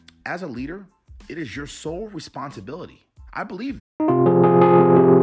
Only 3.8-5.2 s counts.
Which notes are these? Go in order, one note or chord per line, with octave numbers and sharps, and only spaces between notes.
D#4
C3 F4
F3 G#4
F3 G#4
F3 G#4
C3
C3 G4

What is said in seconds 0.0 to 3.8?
As a leader, it is your sole responsibility. I believe